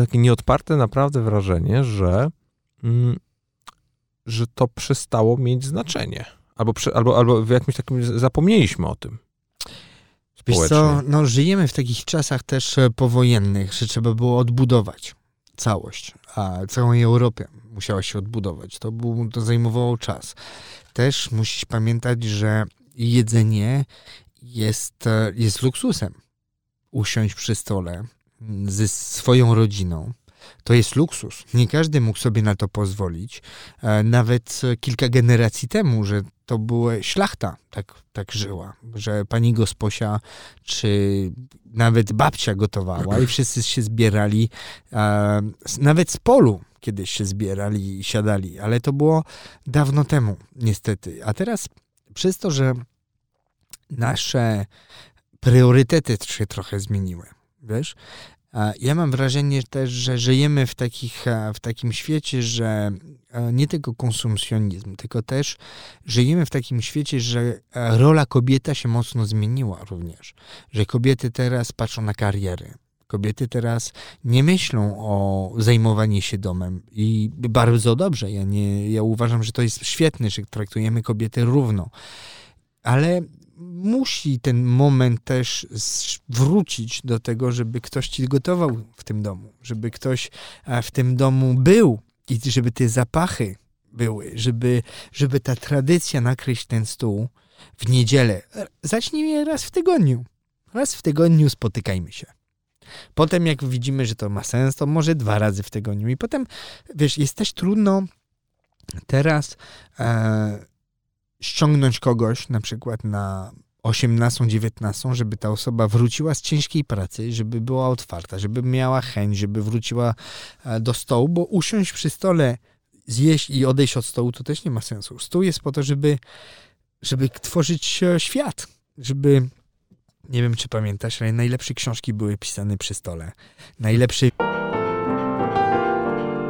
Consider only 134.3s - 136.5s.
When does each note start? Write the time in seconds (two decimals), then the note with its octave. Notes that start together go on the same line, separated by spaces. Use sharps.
134.40 E3 G3 A#3 A#4
134.73 A2 F3 A3 C4 A4
135.06 C3 G3 C4
135.39 A2 E3 A#3 G4
135.56 G4
135.72 E3 A#3 F4
136.05 D3 G3 A#3